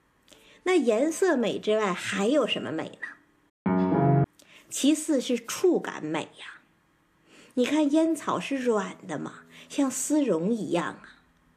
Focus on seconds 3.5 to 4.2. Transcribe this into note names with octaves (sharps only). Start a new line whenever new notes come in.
F#2
C#3 E3